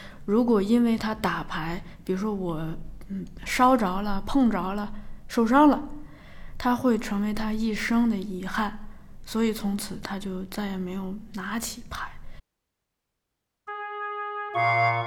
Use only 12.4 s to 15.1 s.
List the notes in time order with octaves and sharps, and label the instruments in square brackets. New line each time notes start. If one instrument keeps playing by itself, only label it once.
[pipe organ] G#4
[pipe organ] A#2 C#6 [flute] F5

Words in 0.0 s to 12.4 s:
如果因为他打牌，比如说我嗯烧着了、碰着了、受伤了，他会成为他一生的遗憾，所以从此他就再也没有拿起牌，